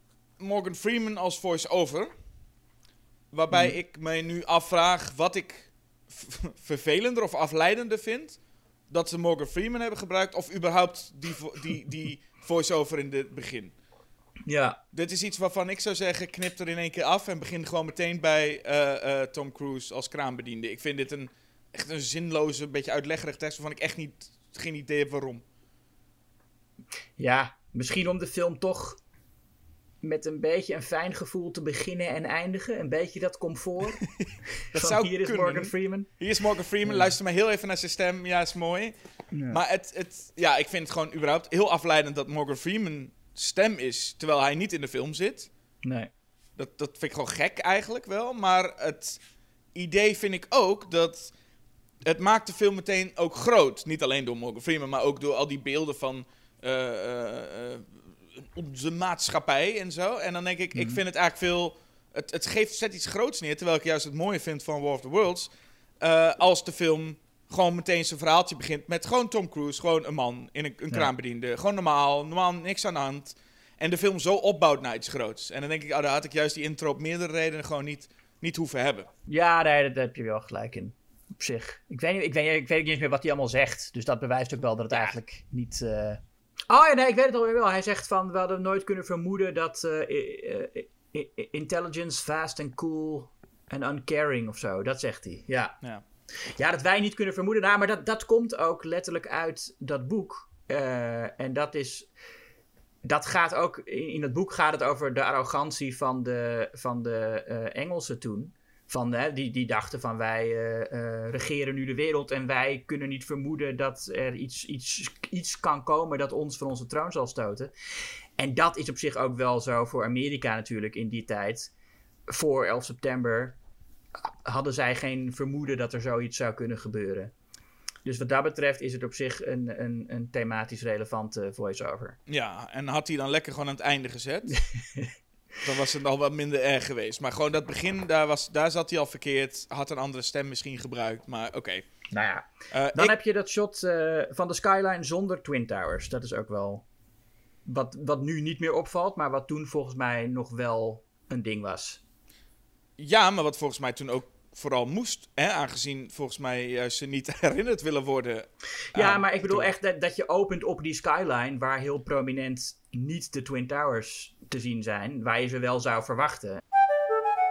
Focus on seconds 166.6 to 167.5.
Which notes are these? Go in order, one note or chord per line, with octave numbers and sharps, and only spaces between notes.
G5
D5
A4
G#5
F#5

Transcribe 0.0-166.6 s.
Morgan Freeman als voice-over. Waarbij ik me nu afvraag wat ik vervelender of afleidender vind. Dat ze Morgan Freeman hebben gebruikt of überhaupt die, vo- die, die voice-over in het begin. Ja. Dit is iets waarvan ik zou zeggen, knip er in één keer af en begin gewoon meteen bij eh, eh, Tom Cruise als kraambediende. Ik vind dit een, echt een zinloze, beetje uitleggerig tekst waarvan ik echt niet, geen idee heb waarom. Ja, misschien om de film toch met een beetje een fijn gevoel te beginnen en eindigen. Een beetje dat comfort. Dat Van, zou hier is. Morgan Freeman. Hier is Morgan Freeman, luister maar heel even naar zijn stem, ja is mooi. Maar het, het, ja, ik vind het gewoon überhaupt heel afleidend dat Morgan Freeman stem is, terwijl hij niet in de film zit. Nee. Dat, dat vind ik gewoon gek eigenlijk wel. Maar het idee vind ik ook dat het maakt de film meteen ook groot. Niet alleen door Morgan Freeman, maar ook door al die beelden van eh, eh, eh, onze maatschappij en zo. En dan denk ik, ik vind het eigenlijk veel... Het, het geeft, zet iets groots neer, terwijl ik juist het mooie vind van War of the Worlds. eh, als de film gewoon meteen zijn verhaaltje begint met gewoon Tom Cruise, gewoon een man in een, een Ja. kraambediende. Gewoon normaal, normaal, niks aan de hand. En de film zo opbouwt naar iets groots. En dan denk ik, oh, daar had ik juist die intro op meerdere redenen gewoon niet, niet hoeven hebben. Ja, nee, daar heb je wel gelijk in. Op zich. Ik weet, niet, ik, weet, ik weet niet eens meer wat hij allemaal zegt. Dus dat bewijst ook wel dat het eigenlijk niet... eh, Oh ja, nee, ik weet het alweer wel. Hij zegt van, we hadden nooit kunnen vermoeden dat eh, intelligence, fast and cool en uncaring of zo. Dat zegt hij, ja. Ja. Ja, dat wij niet kunnen vermoeden. Nou, maar dat, dat komt ook letterlijk uit dat boek. Eh, en dat is. Dat gaat ook. In, in het boek gaat het over de arrogantie van de, van de eh, Engelsen toen. Van, hè, die, die dachten van wij eh, eh, regeren nu de wereld en wij kunnen niet vermoeden dat er iets, iets, iets kan komen dat ons van onze troon zal stoten. En dat is op zich ook wel zo voor Amerika natuurlijk in die tijd. Voor 11 september hadden zij geen vermoeden dat er zoiets zou kunnen gebeuren. Dus wat dat betreft is het op zich een, een, een thematisch relevante voice-over. ja, en had hij dan lekker gewoon aan het einde gezet. dan was het al wat minder erg geweest. Maar gewoon dat begin, daar, was, daar zat hij al verkeerd. Had een andere stem misschien gebruikt. Maar oké. Nou ja, Eh, dan ik- heb je dat shot eh, van de skyline zonder Twin Towers. Dat is ook wel wat, wat nu niet meer opvalt, maar wat toen volgens mij nog wel een ding was. Ja, maar wat volgens mij toen ook vooral moest. Hè, aangezien volgens mij juist ze niet herinnerd willen worden. Ja, maar ik bedoel toen. echt dat, dat je opent op die skyline waar heel prominent niet de Twin Towers te zien zijn, waar je ze wel zou verwachten.